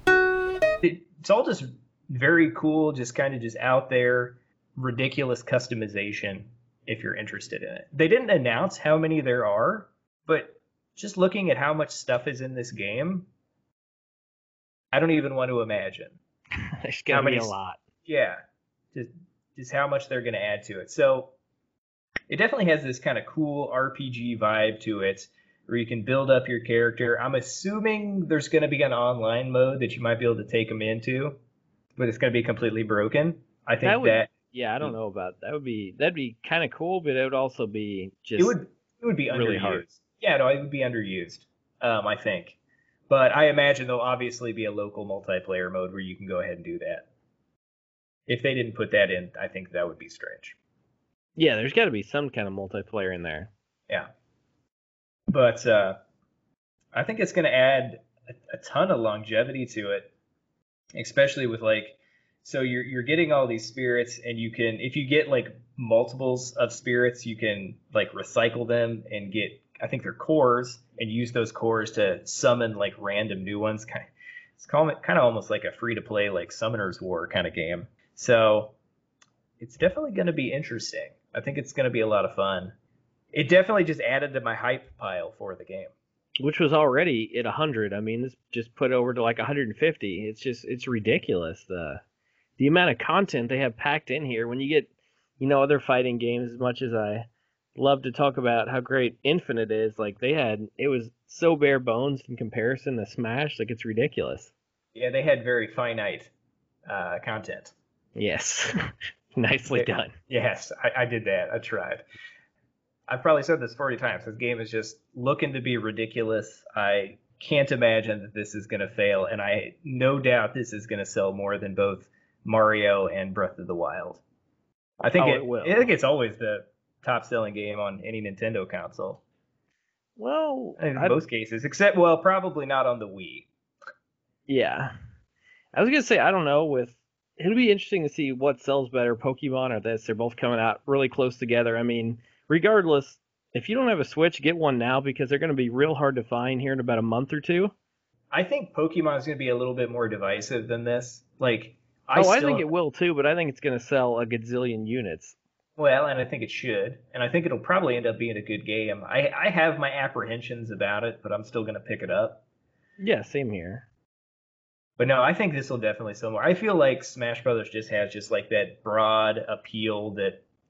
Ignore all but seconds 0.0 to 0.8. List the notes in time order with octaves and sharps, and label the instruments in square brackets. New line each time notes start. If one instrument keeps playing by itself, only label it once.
[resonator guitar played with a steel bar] F#4
D#5